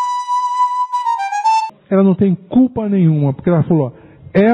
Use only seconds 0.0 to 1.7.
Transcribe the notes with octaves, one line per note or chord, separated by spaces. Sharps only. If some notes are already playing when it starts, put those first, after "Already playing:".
Already playing: B5
B5
A#5
G5
G#5
A5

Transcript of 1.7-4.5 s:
ela não tem culpa nenhuma, porque ela falou, é